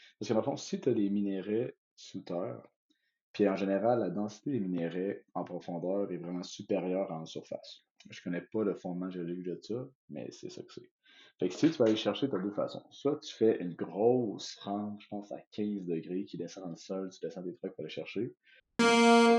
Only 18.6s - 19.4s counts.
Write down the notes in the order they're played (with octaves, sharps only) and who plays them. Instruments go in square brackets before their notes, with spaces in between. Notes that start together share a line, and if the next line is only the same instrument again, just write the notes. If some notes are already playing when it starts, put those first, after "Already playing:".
[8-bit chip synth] A#3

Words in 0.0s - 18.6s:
Parce que dans le fond, si tu as des minéraux sous terre, puis en général, la densité des minéraux en profondeur est vraiment supérieure en surface. Je connais pas le fondement géologique de ça, mais c'est ça que c'est. Fait que si tu vas aller chercher, tu as deux façons. Soit tu fais une grosse rampe, je pense à 15 degrés, qui descend dans le sol, tu descends des trucs pour aller chercher,